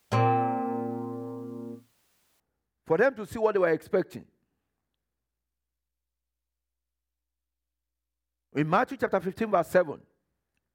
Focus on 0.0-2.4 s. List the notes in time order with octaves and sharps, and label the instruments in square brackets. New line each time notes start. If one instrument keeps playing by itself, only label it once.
[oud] A#2 C4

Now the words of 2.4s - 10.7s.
for them to see what they were expecting. In Matthew chapter 15, verse 7,